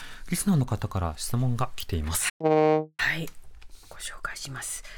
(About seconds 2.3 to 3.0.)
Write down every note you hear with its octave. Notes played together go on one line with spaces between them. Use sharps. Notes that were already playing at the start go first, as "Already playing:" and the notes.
D#3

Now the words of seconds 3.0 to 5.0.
はい。ご紹介します。